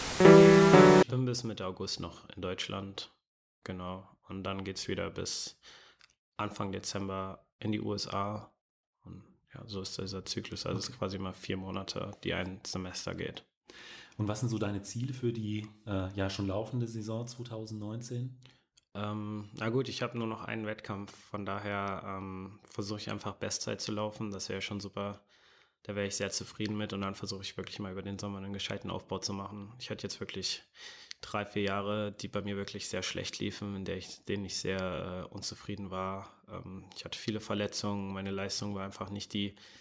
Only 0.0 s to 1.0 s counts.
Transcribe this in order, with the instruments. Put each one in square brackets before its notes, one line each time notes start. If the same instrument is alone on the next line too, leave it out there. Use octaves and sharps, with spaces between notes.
[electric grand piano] F#3
E3 G3
D3 F#3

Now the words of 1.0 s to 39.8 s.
Ich bin bis Mitte August noch in Deutschland. Genau. Und dann geht es wieder bis Anfang Dezember in die USA. Und ja, so ist dieser Zyklus. Also es ist quasi mal vier Monate, die ein Semester geht. Und was sind so deine Ziele für die äh, ja schon laufende Saison 2019? Ähm, na gut, ich habe nur noch einen Wettkampf, von daher ähm, versuche ich einfach Bestzeit zu laufen. Das wäre schon super. Da wäre ich sehr zufrieden mit und dann versuche ich wirklich mal über den Sommer einen gescheiten Aufbau zu machen. Ich hatte jetzt wirklich drei, vier Jahre, die bei mir wirklich sehr schlecht liefen, in der ich, denen ich sehr äh, unzufrieden war. Ähm, ich hatte viele Verletzungen, meine Leistung war einfach nicht die,